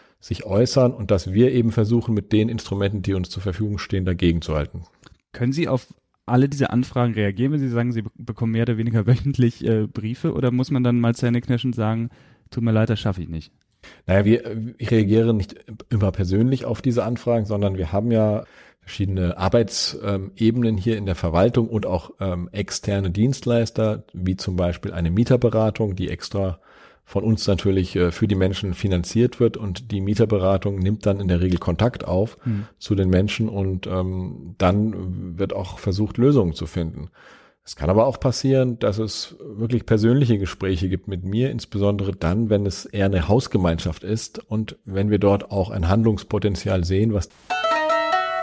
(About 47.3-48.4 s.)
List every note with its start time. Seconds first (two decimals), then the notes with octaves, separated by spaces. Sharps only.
47.50 A4 F#5
47.64 E5
47.71 D#4 D#5
47.89 D#4 E5
48.12 F#4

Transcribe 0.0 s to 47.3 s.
sich äußern und dass wir eben versuchen, mit den Instrumenten, die uns zur Verfügung stehen, dagegen zu halten. Können Sie auf alle diese Anfragen reagieren, wenn Sie sagen, Sie bekommen mehr oder weniger wöchentlich äh, Briefe oder muss man dann mal zähneknirschend sagen, tut mir leid, das schaffe ich nicht? Naja, wir ich reagiere nicht immer persönlich auf diese Anfragen, sondern wir haben ja verschiedene Arbeitsebenen hier in der Verwaltung und auch ähm, externe Dienstleister, wie zum Beispiel eine Mieterberatung, die extra von uns natürlich äh, für die Menschen finanziert wird und die Mieterberatung nimmt dann in der Regel Kontakt auf mhm. zu den Menschen und ähm, dann wird auch versucht, Lösungen zu finden. Es kann aber auch passieren, dass es wirklich persönliche Gespräche gibt mit mir, insbesondere dann, wenn es eher eine Hausgemeinschaft ist und wenn wir dort auch ein Handlungspotenzial sehen, was